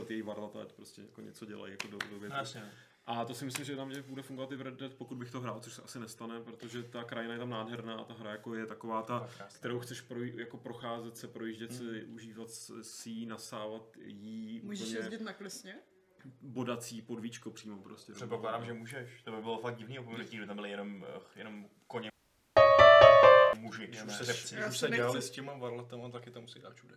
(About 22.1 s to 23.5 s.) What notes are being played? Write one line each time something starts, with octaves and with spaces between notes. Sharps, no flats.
C#5 D#5
D5 E5
C#5 D#5
C5 D5